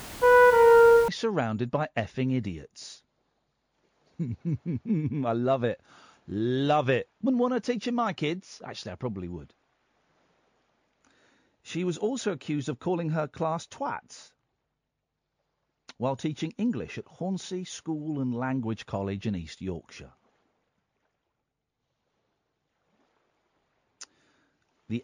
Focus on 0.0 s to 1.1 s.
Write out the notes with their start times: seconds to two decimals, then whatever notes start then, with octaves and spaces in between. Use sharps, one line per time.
0.23 B4
0.52 A#4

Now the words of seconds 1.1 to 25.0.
surrounded by effing idiots? I love it. Love it. Wouldn't want to teach my kids. Actually, I probably would. She was also accused of calling her class twats while teaching English at Hornsea School and Language College in East Yorkshire. The